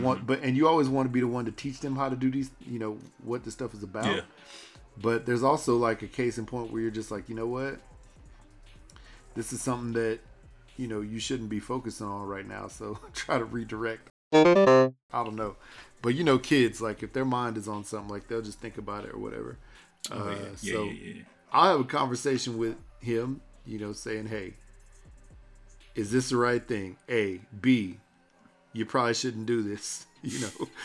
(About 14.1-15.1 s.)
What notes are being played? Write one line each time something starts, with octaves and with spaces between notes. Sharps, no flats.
D#3
F3
G3
C3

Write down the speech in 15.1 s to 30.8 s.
I don't know. But you know, kids, like if their mind is on something, like they'll just think about it or whatever. Uh, Oh, yeah. Yeah. so yeah, yeah. I'll have a conversation with him, you know, saying, "Hey, is this the right thing? A, B, you probably shouldn't do this. You know,